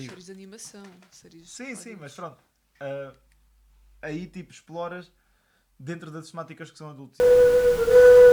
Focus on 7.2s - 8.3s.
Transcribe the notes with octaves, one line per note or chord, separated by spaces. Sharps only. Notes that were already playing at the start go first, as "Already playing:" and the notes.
Already playing: B4
A#4
B4